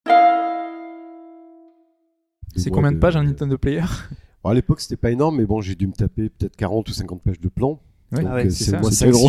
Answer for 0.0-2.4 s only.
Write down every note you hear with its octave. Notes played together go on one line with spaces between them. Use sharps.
E4 D#5 F5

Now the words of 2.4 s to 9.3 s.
C'est combien de pages un Nintendo Player? Bon, à l'époque, c'était pas énorme, mais bon, j'ai dû me taper peut-être 40 ou 50 pages de plans. Ouais. Donc, Ah ouais, euh, c'est moi c'est 5 très gros.